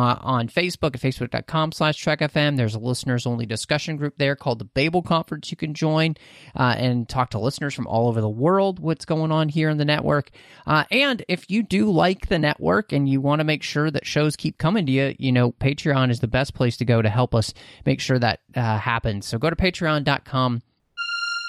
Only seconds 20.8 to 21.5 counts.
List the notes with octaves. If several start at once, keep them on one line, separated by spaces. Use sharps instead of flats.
F6